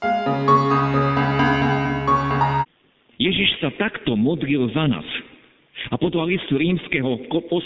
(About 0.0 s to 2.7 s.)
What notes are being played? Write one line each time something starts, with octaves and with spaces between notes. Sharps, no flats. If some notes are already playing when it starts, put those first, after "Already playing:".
G#3 F5
C#3
C#3 C#6
C#2 D#6
C#3
C#2
C#2
C#2
C#2
C#3 C#6
C#2
A#5